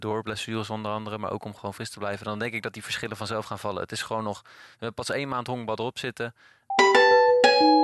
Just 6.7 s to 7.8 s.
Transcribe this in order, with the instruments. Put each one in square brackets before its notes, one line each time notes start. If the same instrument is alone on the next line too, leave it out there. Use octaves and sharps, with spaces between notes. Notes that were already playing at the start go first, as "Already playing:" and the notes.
Already playing: [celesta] G5
[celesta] G4 [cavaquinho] B5
[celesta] B4 [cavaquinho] A5
[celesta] B4
B4
[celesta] C#5 [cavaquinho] G#5
[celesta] D#4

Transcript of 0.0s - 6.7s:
Door blessures onder andere, maar ook om gewoon fris te blijven. Dan denk ik dat die verschillen vanzelf gaan vallen. Het is gewoon nog we hebben pas één maand honkbal erop zitten.